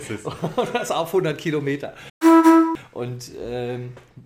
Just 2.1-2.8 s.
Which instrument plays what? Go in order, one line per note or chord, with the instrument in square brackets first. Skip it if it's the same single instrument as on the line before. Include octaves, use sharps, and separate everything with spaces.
[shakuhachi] E4
E4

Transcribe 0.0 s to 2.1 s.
So das auf 100 Kilometer.